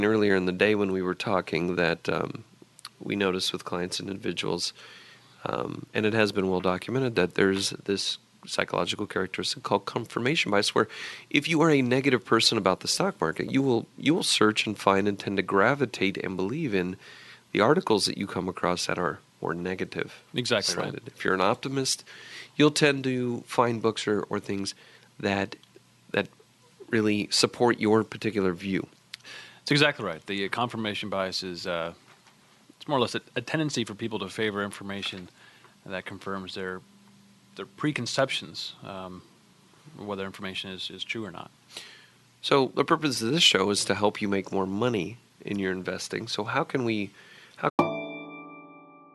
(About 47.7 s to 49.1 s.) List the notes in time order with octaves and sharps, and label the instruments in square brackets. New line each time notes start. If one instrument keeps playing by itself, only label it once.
[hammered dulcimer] D6